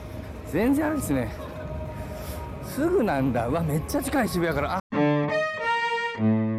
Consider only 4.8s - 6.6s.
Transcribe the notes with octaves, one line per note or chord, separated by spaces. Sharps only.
D3
D#5
A#4
A2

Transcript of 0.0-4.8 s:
全然あれですね。すぐなんだ。うわめっちゃ近い渋谷から。